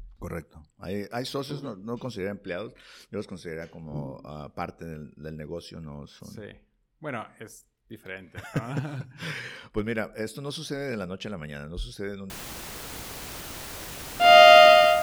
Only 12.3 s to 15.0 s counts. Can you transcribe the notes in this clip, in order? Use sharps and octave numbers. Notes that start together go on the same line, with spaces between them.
D#5 F5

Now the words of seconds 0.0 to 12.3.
Correcto. Hay, hay socios, no, no considero empleados, yo los considero como ah, parte del, del, negocio, no son... Sí. Bueno, es diferente. pues mira, esto no sucede de la noche a la mañana, no sucede en un